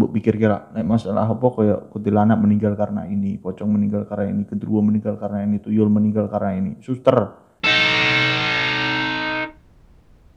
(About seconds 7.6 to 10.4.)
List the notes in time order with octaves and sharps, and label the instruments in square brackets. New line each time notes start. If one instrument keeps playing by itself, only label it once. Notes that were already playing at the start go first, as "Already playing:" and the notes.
[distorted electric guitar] D#4 A4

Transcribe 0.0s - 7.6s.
mbok pikir kira nek masalah apa kayak kuntilanak meninggal karena ini, pocong meninggal karena ini, kedua meninggal karena ini, tuyul meninggal karena ini. Suster.